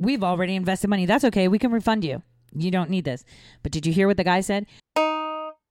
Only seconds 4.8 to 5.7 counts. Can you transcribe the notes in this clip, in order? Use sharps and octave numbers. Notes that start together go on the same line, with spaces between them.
D#4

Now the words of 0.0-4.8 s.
We've already invested money. That's okay. We can refund you. You don't need this. But did you hear what the guy said?